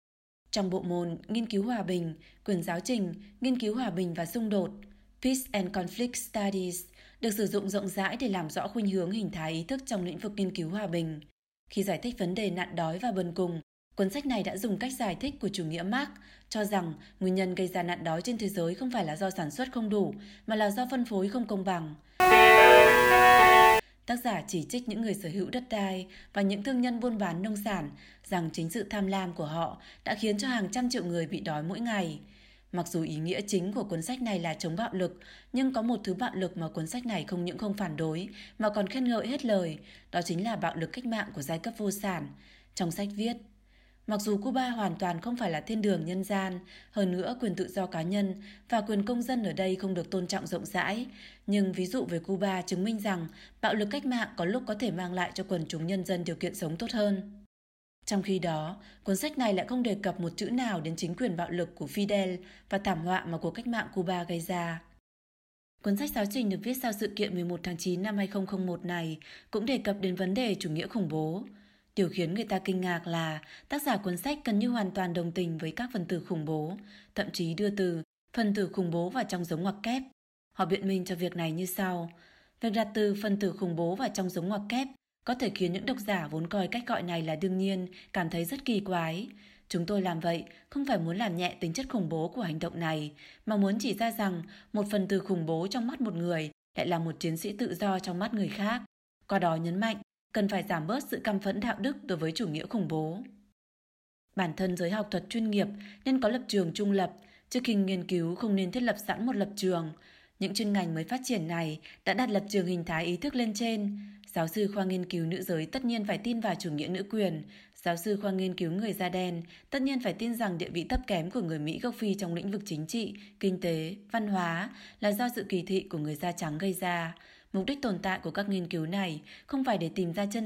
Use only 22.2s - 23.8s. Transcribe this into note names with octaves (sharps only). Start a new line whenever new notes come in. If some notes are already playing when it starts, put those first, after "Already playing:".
Already playing: F#4
A3
B2
B2
F#4
A3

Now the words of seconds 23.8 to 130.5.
Tác giả chỉ trích những người sở hữu đất đai và những thương nhân buôn bán nông sản rằng chính sự tham lam của họ đã khiến cho hàng trăm triệu người bị đói mỗi ngày. Mặc dù ý nghĩa chính của cuốn sách này là chống bạo lực, nhưng có một thứ bạo lực mà cuốn sách này không những không phản đối mà còn khen ngợi hết lời, đó chính là bạo lực cách mạng của giai cấp vô sản. Trong sách viết, Mặc dù Cuba hoàn toàn không phải là thiên đường nhân gian, hơn nữa quyền tự do cá nhân và quyền công dân ở đây không được tôn trọng rộng rãi, nhưng ví dụ về Cuba chứng minh rằng bạo lực cách mạng có lúc có thể mang lại cho quần chúng nhân dân điều kiện sống tốt hơn. Trong khi đó, cuốn sách này lại không đề cập một chữ nào đến chính quyền bạo lực của Fidel và thảm họa mà cuộc cách mạng Cuba gây ra. Cuốn sách giáo trình được viết sau sự kiện 11 tháng 9 năm 2001 này cũng đề cập đến vấn đề chủ nghĩa khủng bố. Điều khiến người ta kinh ngạc là tác giả cuốn sách gần như hoàn toàn đồng tình với các phần tử khủng bố, thậm chí đưa từ phần tử khủng bố vào trong giống ngoặc kép. Họ biện minh cho việc này như sau. Việc đặt từ phần tử khủng bố vào trong giống ngoặc kép có thể khiến những độc giả vốn coi cách gọi này là đương nhiên cảm thấy rất kỳ quái. Chúng tôi làm vậy không phải muốn làm nhẹ tính chất khủng bố của hành động này, mà muốn chỉ ra rằng một phần từ khủng bố trong mắt một người lại là một chiến sĩ tự do trong mắt người khác. Qua đó nhấn mạnh cần phải giảm bớt sự căm phẫn đạo đức đối với chủ nghĩa khủng bố. Bản thân giới học thuật chuyên nghiệp nên có lập trường trung lập, trước khi nghiên cứu không nên thiết lập sẵn một lập trường. Những chuyên ngành mới phát triển này đã đặt lập trường hình thái ý thức lên trên. Giáo sư khoa nghiên cứu nữ giới tất nhiên phải tin vào chủ nghĩa nữ quyền. Giáo sư khoa nghiên cứu người da đen tất nhiên phải tin rằng địa vị thấp kém của người Mỹ gốc Phi trong lĩnh vực chính trị, kinh tế, văn hóa là do sự kỳ thị của người da trắng gây ra. Mục đích tồn tại của các nghiên cứu này không phải để tìm ra chân